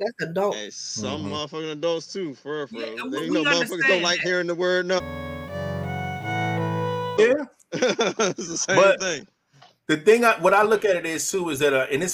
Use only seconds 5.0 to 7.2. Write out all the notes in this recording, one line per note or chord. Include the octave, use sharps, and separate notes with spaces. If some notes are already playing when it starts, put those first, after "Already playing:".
Already playing: E2 D3 C#5
F#2 C#3 E3 D5
F#5
A2 E3 F#5
B4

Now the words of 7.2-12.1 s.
Yeah. it's the same but, thing the thing I, what I look at it is too is that uh, and it's